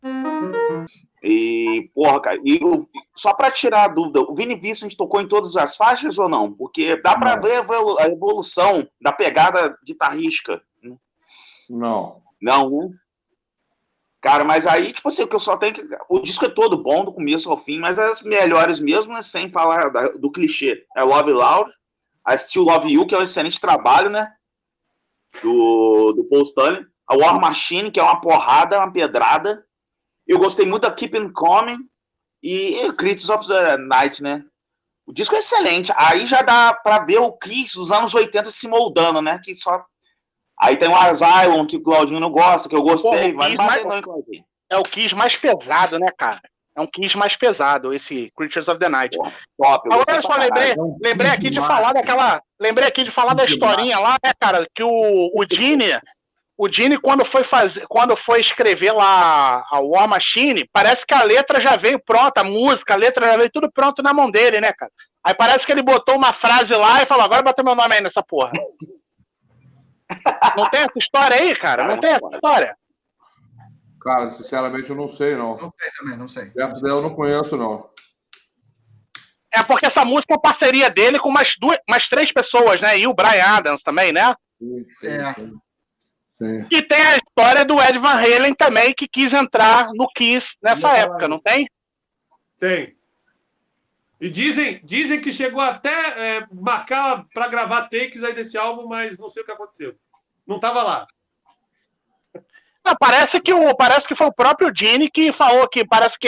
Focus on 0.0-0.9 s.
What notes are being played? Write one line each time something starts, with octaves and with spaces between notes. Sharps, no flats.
C4
D#4
F#3
A#4
E3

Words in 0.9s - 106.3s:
E, porra, cara, e só para tirar a dúvida, o Vini Vincent tocou em todas as faixas ou não? Porque dá para ver a evolução da pegada guitarrística. Né? Não. Não, né? Cara, mas aí, tipo assim, o que eu só tenho que. O disco é todo bom, do começo ao fim, mas as melhores mesmo, né, sem falar da, do clichê. É Love Loud, a Still Love You, que é um excelente trabalho, né? Do, do Paul Stanley. A War Machine, que é uma porrada, uma pedrada. Eu gostei muito da Keep Coming e Critics of the Night, né? O disco é excelente. Aí já dá para ver o Kiss dos anos 80 se moldando, né? Que só. Aí tem o Asylum, que o Claudinho não gosta, que eu gostei. Pô, mas mais... não, Claudinho. É o Kiss mais pesado, né, cara? É um Kiss mais pesado, esse Creatures of the Night. Pô, top, Agora eu só lembrei, lembrei aqui de falar daquela. Lembrei aqui de falar da historinha lá, né, cara? Que o, o Gene o Dini, quando foi fazer, quando foi escrever lá a War Machine, parece que a letra já veio pronta, a música, a letra já veio tudo pronto na mão dele, né, cara? Aí parece que ele botou uma frase lá e falou: agora bota meu nome aí nessa porra. não tem essa história aí, cara? Não tem essa história? Cara, sinceramente eu não sei, não. Não sei também, não sei. Essa daí eu não conheço, não. É porque essa música é parceria dele com mais duas, mais três pessoas, né? E o Brian Adams também, né? Sim, sim, é. E tem a história do Ed Van Halen também, que quis entrar no Kiss nessa não, época, não tem? Tem. E dizem, dizem que chegou até é, marcar para gravar takes aí desse álbum, mas não sei o que aconteceu. Não estava lá. Não, parece que o parece que foi o próprio Gene que falou que parece que